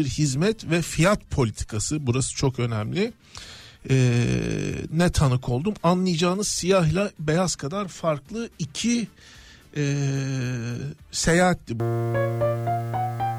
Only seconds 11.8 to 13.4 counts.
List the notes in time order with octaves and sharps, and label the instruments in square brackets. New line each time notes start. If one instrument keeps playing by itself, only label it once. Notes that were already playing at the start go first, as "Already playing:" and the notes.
Already playing: [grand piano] A#2
C#5
D5
F5
F#5
G5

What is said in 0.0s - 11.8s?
hizmet ve fiyat politikası burası çok önemli. Ee, ne tanık oldum anlayacağınız siyahla beyaz kadar farklı iki e, seyahatti